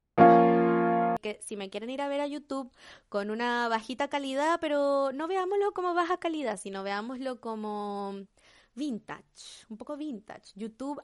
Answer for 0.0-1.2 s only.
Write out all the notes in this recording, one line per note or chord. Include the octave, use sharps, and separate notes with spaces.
F3 A#3 C#4 F4